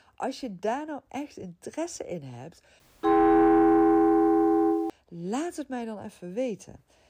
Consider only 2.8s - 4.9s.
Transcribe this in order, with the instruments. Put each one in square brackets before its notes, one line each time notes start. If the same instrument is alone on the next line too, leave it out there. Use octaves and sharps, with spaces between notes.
[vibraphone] E4 G#4 G5 C6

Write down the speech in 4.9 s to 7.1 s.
laat het mij dan even weten.